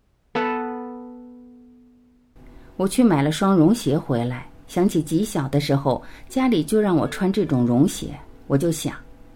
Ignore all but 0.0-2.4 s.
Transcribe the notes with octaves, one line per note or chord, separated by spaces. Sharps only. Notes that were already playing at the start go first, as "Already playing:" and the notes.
B3 A4 B4 F#5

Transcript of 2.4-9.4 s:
我去买了双绒鞋回来，想起极小的时候家里就让我穿这种绒鞋，我就想，